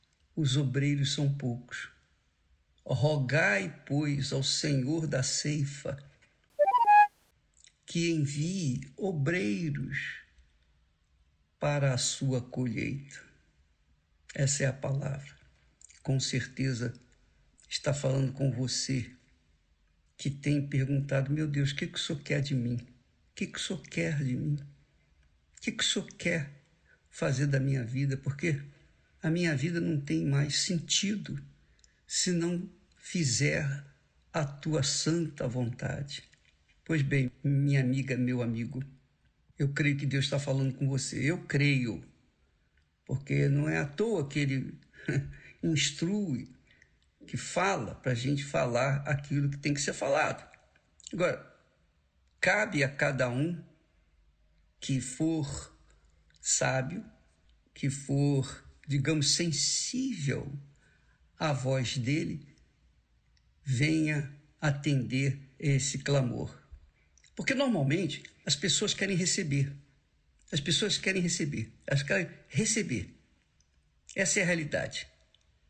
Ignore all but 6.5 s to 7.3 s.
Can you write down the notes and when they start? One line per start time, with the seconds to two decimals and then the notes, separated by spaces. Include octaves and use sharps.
6.59 D5
6.66 G5
6.73 B5
6.79 A#5
6.86 G#5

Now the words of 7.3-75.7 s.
que envie obreiros para a sua colheita. Essa é a palavra. Com certeza está falando com você que tem perguntado: meu Deus, o que, que o Senhor quer de mim? O que, que o Senhor quer de mim? O que, que o Senhor quer fazer da minha vida? Porque a minha vida não tem mais sentido se não fizer a tua santa vontade. Pois bem, minha amiga, meu amigo, eu creio que Deus está falando com você. Eu creio. porque não é à toa que ele instrui, que fala para a gente falar aquilo que tem que ser falado. Agora, cabe a cada um que for sábio, que for, digamos, sensível à voz dele, venha atender esse clamor. Porque normalmente as pessoas querem receber. As pessoas querem receber. Elas querem receber. Essa é a realidade.